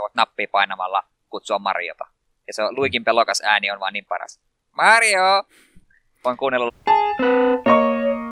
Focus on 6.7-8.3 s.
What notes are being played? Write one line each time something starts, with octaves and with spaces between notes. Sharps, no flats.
G#4 A5
C4 B4
A#3 C#5 D#5 C#6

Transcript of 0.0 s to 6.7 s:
voit nappia painamalla kutsua Mariota. Ja se on Luikin pelokas ääni on vaan niin paras. Mario! Voin kuunnella